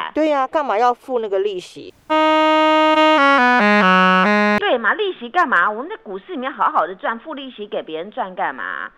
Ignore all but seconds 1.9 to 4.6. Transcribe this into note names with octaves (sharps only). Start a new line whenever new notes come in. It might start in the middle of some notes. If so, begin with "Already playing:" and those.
D#4
D#4
C#4
B3
G#3
F#3
G#3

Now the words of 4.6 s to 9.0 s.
对嘛？利息干嘛？我们在股市里面好好的赚，付利息给别人赚干嘛？